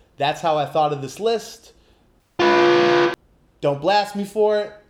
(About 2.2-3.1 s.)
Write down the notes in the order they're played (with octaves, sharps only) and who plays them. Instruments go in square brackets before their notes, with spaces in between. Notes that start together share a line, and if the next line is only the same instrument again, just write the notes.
[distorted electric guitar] F4 B4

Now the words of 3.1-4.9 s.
Don't blast me for it,